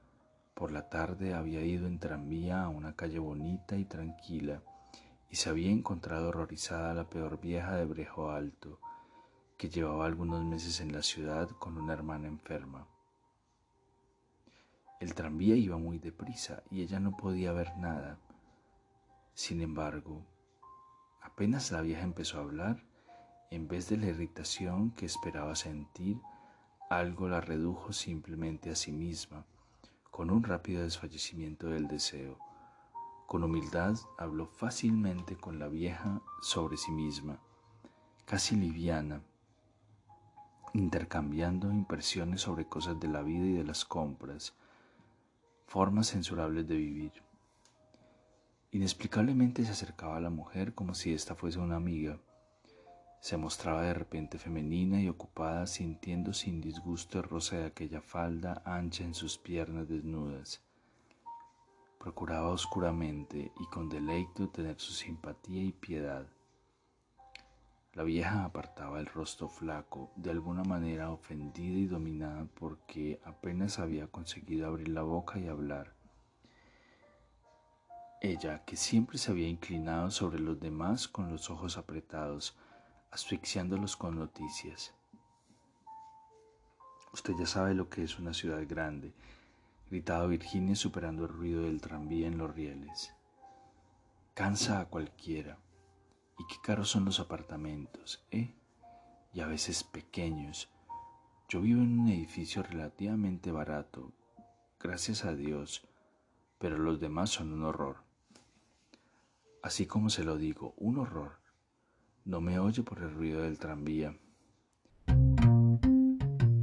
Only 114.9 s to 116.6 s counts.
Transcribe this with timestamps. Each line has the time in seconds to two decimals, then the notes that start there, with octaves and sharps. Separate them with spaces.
115.08 C2 C3
115.38 A#2 A#3
115.83 C4
116.20 C#3
116.40 A#2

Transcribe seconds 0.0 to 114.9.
Por la tarde había ido en tranvía a una calle bonita y tranquila y se había encontrado horrorizada la peor vieja de Brejo Alto, que llevaba algunos meses en la ciudad con una hermana enferma. El tranvía iba muy deprisa y ella no podía ver nada. Sin embargo, apenas la vieja empezó a hablar, en vez de la irritación que esperaba sentir, algo la redujo simplemente a sí misma, con un rápido desfallecimiento del deseo. Con humildad habló fácilmente con la vieja sobre sí misma, casi liviana, intercambiando impresiones sobre cosas de la vida y de las compras, formas censurables de vivir. Inexplicablemente se acercaba a la mujer como si ésta fuese una amiga. Se mostraba de repente femenina y ocupada, sintiendo sin disgusto el roce de aquella falda ancha en sus piernas desnudas. Procuraba oscuramente y con deleite tener su simpatía y piedad. La vieja apartaba el rostro flaco, de alguna manera ofendida y dominada porque apenas había conseguido abrir la boca y hablar. Ella, que siempre se había inclinado sobre los demás con los ojos apretados, asfixiándolos con noticias. Usted ya sabe lo que es una ciudad grande, gritaba Virginia superando el ruido del tranvía en los rieles. Cansa a cualquiera. Y qué caros son los apartamentos, ¿eh? Y a veces pequeños. Yo vivo en un edificio relativamente barato, gracias a Dios, pero los demás son un horror. Así como se lo digo, un horror. No me oye por el ruido del tranvía.